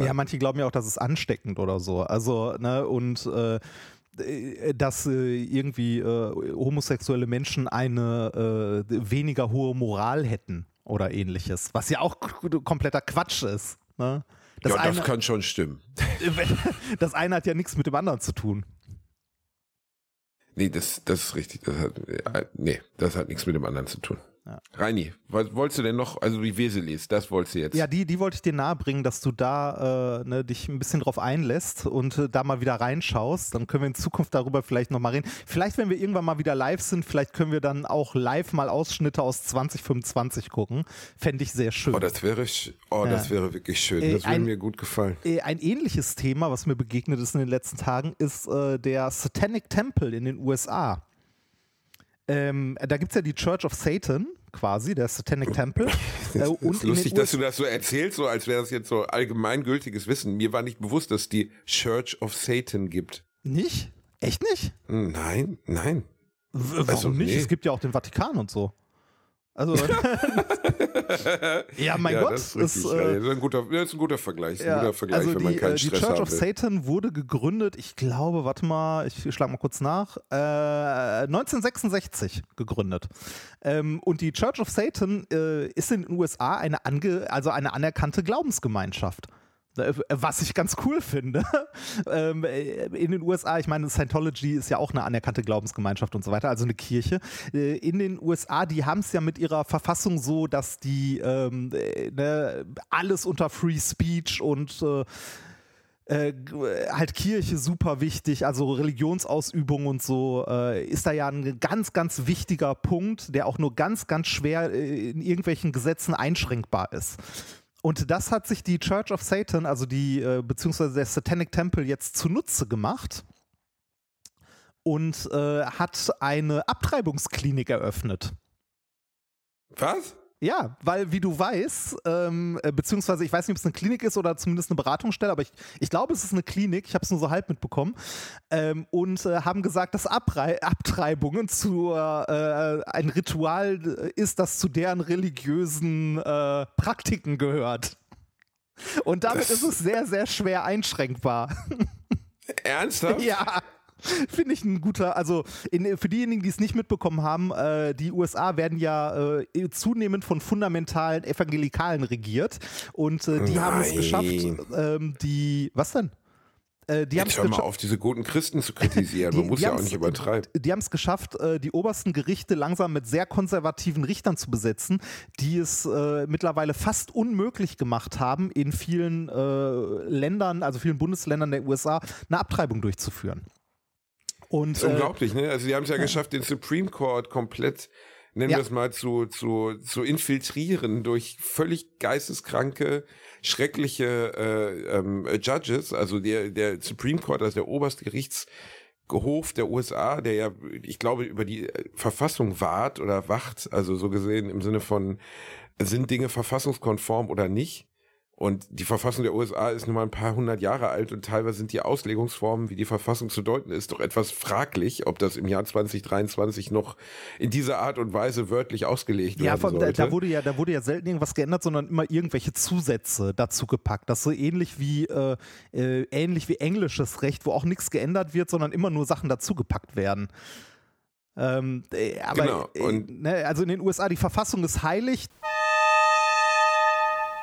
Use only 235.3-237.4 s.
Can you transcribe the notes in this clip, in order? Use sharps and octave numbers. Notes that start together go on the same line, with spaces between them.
D#5 A5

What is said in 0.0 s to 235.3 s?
Ja, manche glauben ja auch, das ist ansteckend oder so. Also, ne, und äh, äh, dass äh, irgendwie äh, homosexuelle Menschen eine äh, weniger hohe Moral hätten oder ähnliches, was ja auch kompletter Quatsch ist. Ne? Das, ja, das eine, kann schon stimmen. das eine hat ja nichts mit dem anderen zu tun. Nee, das, das ist richtig. Das hat, äh, nee, das hat nichts mit dem anderen zu tun. Ja. Reini, was wolltest du denn noch, also die Weselis, das wolltest du jetzt. Ja, die, die wollte ich dir nahebringen, dass du da äh, ne, dich ein bisschen drauf einlässt und äh, da mal wieder reinschaust. Dann können wir in Zukunft darüber vielleicht nochmal reden. Vielleicht, wenn wir irgendwann mal wieder live sind, vielleicht können wir dann auch live mal Ausschnitte aus 2025 gucken. Fände ich sehr schön. Oh, das wäre, oh, Ja. das wäre wirklich schön. Äh, Das würde ein- mir gut gefallen. Äh, Ein ähnliches Thema, was mir begegnet ist in den letzten Tagen, ist äh, der Satanic Temple in den USA. Ähm, da gibt es ja die Church of Satan, quasi, der Satanic Temple. Äh, Das und lustig, dass du das so erzählst, so als wäre das jetzt so allgemeingültiges Wissen. Mir war nicht bewusst, dass es die Church of Satan gibt. Nicht? Echt nicht? Hm, Nein, nein. W warum Also, nicht? nee. Es gibt ja auch den Vatikan und so. Also, ja, mein ja, Gott. das ist, ist, äh, das ist ein guter, das ist ein guter Vergleich. Ein ja, guter Vergleich, also wenn die, man keinen äh, die Stress Church of. Satan wurde gegründet, ich glaube, warte mal, ich schlag mal kurz nach, äh, 1966 gegründet. Ähm, und die Church of Satan äh, ist in den USA eine, ange, also eine anerkannte Glaubensgemeinschaft. Äh, Was ich ganz cool finde. Ähm, äh, In den USA, ich meine, Scientology ist ja auch eine anerkannte Glaubensgemeinschaft und so weiter, also eine Kirche. Äh, In den USA, die haben es ja mit ihrer Verfassung so, dass die ähm, äh, ne, alles unter Free Speech und äh, halt Kirche super wichtig, also Religionsausübung und so, äh, ist da ja ein ganz, ganz wichtiger Punkt, der auch nur ganz, ganz schwer in irgendwelchen Gesetzen einschränkbar ist. Und das hat sich die Church of Satan, also die, äh, beziehungsweise der Satanic Temple jetzt zunutze gemacht und äh, hat eine Abtreibungsklinik eröffnet. Was? Ja, weil wie du weißt, ähm, äh, beziehungsweise ich weiß nicht, ob es eine Klinik ist oder zumindest eine Beratungsstelle, aber ich, ich glaube, es ist eine Klinik, ich habe es nur so halb mitbekommen, ähm, und äh, haben gesagt, dass Abrei Abtreibungen zu äh, ein Ritual äh, ist, das zu deren religiösen äh, Praktiken gehört. Und damit ist es sehr, sehr schwer einschränkbar. Ernsthaft? Ja. Finde ich ein guter, also in, für diejenigen, die es nicht mitbekommen haben, äh, die USA werden ja äh, zunehmend von fundamentalen Evangelikalen regiert und äh, die haben es Nein. geschafft, ähm, die, was denn? Äh, die haben mal auf, diese guten Christen zu kritisieren. Man muss ja auch nicht übertreiben. Die haben es geschafft, äh, die obersten Gerichte langsam mit sehr konservativen Richtern zu besetzen, die es äh, mittlerweile fast unmöglich gemacht haben, in vielen äh, Ländern, also vielen Bundesländern der USA, eine Abtreibung durchzuführen. Und Das ist unglaublich, ne? Also die haben es ja geschafft, den Supreme Court komplett, nennen Ja. wir es mal, zu, zu, zu infiltrieren durch völlig geisteskranke, schreckliche äh, ähm, Judges. Also der, der Supreme Court, also der oberste Gerichtshof der USA, der ja, ich glaube, über die äh, Verfassung wahrt oder wacht, also so gesehen im Sinne von, sind Dinge verfassungskonform oder nicht? Und die Verfassung der USA ist nun mal ein paar hundert Jahre alt und teilweise sind die Auslegungsformen, wie die Verfassung zu deuten ist, doch etwas fraglich, ob das im Jahr 2023 noch in dieser Art und Weise wörtlich ausgelegt Ja, werden von, da, sollte. da wurde ja, da wurde ja selten irgendwas geändert, sondern immer irgendwelche Zusätze dazu gepackt. Das ist so ähnlich wie äh, äh, ähnlich wie englisches Recht, wo auch nichts geändert wird, sondern immer nur Sachen dazugepackt werden. Ähm, äh, aber Genau, äh, und- ne, also in den USA die Verfassung ist heilig,